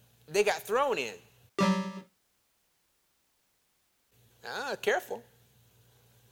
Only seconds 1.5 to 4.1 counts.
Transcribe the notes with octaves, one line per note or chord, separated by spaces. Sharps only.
F#3 G3 G4